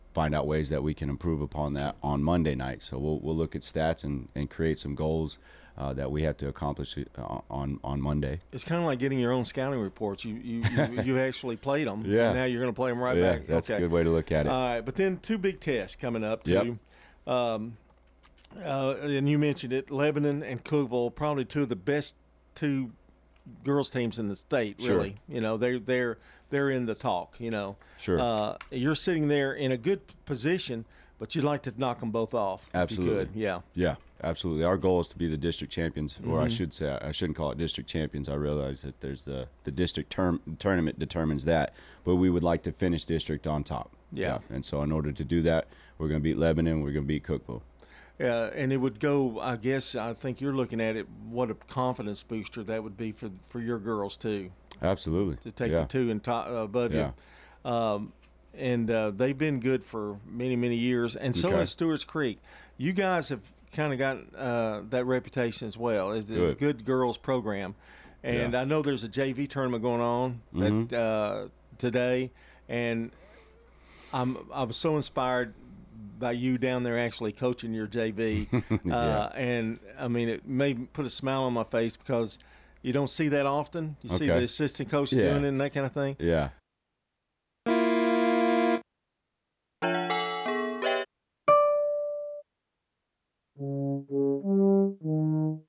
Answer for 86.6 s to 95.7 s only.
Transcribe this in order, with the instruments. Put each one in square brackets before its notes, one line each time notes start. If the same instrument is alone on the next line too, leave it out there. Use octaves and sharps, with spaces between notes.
[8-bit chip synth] A#3 E4 F4
[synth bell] F3 D4 F4 C#5 E5
F#5
A4 F#5 G#5 E6 F#7
B3 G#4
G4 B4 C#5 D#5 E5 G5
[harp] D5
[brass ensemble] C#3
C#3
G3
D#3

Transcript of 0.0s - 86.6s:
find out ways that we can improve upon that on Monday night. So we'll we'll look at stats and, and create some goals uh, that we have to accomplish uh, on on Monday. It's kind of like getting your own scouting reports. You you you, you actually played them. Yeah. And now you're going to play them right yeah, back. that's okay. a good way to look at it. All right, but then two big tests coming up too. Yep. Um, uh, and you mentioned it, Lebanon and Cookeville, probably two of the best two girls teams in the state. Sure. Really, you know they're they're they're in the talk. You know, Sure. Uh, you're sitting there in a good position, but you'd like to knock them both off. Absolutely. Yeah. Yeah, absolutely. Our goal is to be the district champions, or Mm-hmm. I should say, I shouldn't call it district champions. I realize that there's the the district term tournament determines that, but we would like to finish district on top. Yeah. And so, in order to do that, we're going to beat Lebanon. We're going to beat Cookeville. Uh, and it would go. I guess I think you're looking at it. What a confidence booster that would be for for your girls too Absolutely. to take yeah. the two and top uh, Bud. Yeah. Um, and uh, they've been good for many many years, and so Okay. has Stewart's Creek. You guys have kind of got uh, that reputation as well. It's, it's a Good. good girls program, and Yeah. Mm-hmm. I know there's a JV tournament going on that uh, today, and I'm I'm so inspired by you down there actually coaching your JV, uh, and I mean it may put a smile on my face because you don't see that often. You see the assistant coach Yeah. doing it and that kind of thing. Yeah.